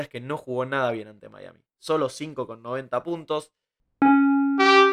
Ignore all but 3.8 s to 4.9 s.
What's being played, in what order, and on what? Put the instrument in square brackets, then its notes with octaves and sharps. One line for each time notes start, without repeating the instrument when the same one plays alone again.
[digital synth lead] C#4
[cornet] G4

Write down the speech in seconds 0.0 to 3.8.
es que no jugó nada bien ante Miami. Solo 5 con 90 puntos.